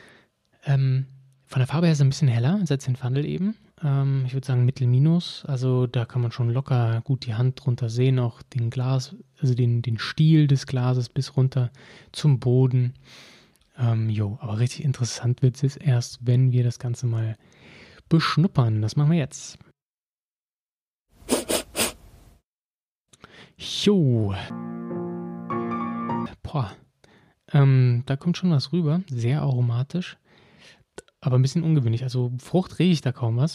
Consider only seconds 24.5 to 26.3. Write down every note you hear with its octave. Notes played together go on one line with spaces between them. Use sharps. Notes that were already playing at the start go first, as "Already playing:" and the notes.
Already playing: A#2 F3
A#2 F3
A#2 F3 C#6
D6
C#6
A#2 F3 A#5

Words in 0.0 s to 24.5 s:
Ähm, von der Farbe her ist er ein bisschen heller als den Fandel eben. Ähm, ich würde sagen Mittel-Minus. Also da kann man schon locker gut die Hand drunter sehen, auch den Glas, also den, den Stiel des Glases bis runter zum Boden. Ähm, jo, aber richtig interessant wird es erst, wenn wir das Ganze mal beschnuppern. Das machen wir jetzt. Jo,